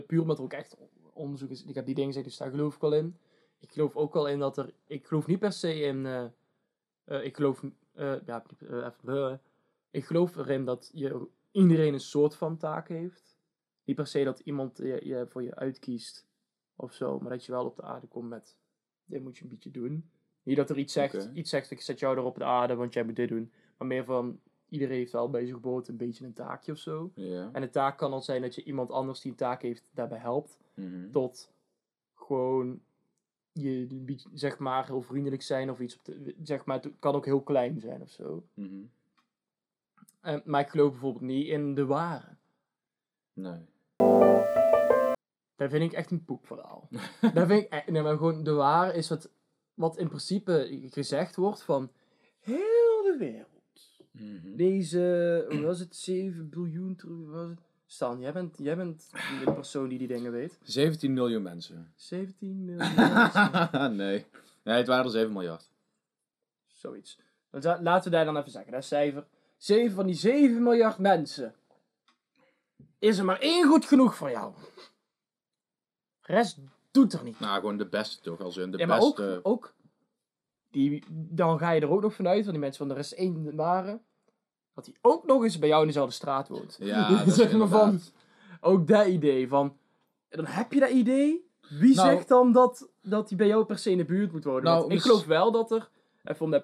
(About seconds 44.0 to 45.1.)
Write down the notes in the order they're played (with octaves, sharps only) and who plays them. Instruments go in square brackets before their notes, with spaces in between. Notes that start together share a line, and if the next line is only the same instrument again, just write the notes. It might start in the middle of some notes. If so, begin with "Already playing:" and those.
Already playing: [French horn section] A2 G3 B3 [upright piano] E5
[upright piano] D5
E5
D5
C5